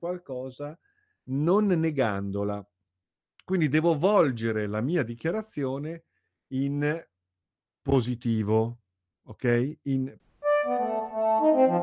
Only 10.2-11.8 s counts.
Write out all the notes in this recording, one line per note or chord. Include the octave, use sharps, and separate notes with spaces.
D5
B3
A3
A3
D#4
C4
F3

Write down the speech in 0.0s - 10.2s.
qualcosa non negandola. Quindi devo volgere la mia dichiarazione in positivo, ok? In